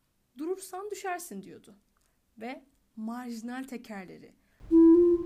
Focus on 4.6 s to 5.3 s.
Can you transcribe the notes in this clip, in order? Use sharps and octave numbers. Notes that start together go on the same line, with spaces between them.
E4
F4